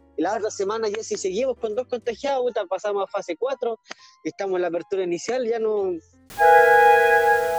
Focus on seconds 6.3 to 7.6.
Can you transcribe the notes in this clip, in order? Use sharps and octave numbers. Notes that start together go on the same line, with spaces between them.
A#4 B4 E5 G#5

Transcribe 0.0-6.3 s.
Y la otra semana ya si seguimos con dos contagiados, pasamos a fase 4, estamos en la apertura inicial, ya no,